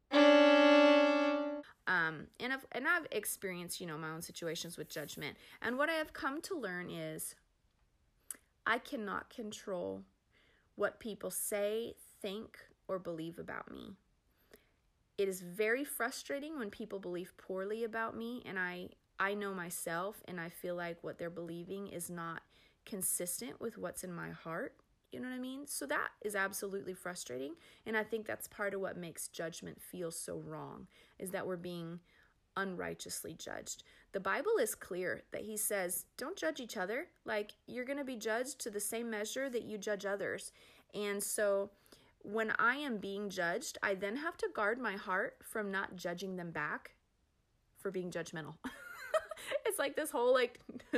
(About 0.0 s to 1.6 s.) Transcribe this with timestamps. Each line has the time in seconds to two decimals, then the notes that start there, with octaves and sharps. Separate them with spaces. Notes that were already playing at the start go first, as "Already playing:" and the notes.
0.12 C#4 D4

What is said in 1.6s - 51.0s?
Um, and I've and I've experienced, you know, my own situations with judgment. And what I have come to learn is I cannot control what people say, think, or believe about me. It is very frustrating when people believe poorly about me and I I know myself and I feel like what they're believing is not consistent with what's in my heart. You know what I mean? So that is absolutely frustrating. And I think that's part of what makes judgment feel so wrong is that we're being unrighteously judged. The Bible is clear that he says, don't judge each other. Like, you're going to be judged to the same measure that you judge others. And so, when I am being judged, I then have to guard my heart from not judging them back for being judgmental. it's like this whole like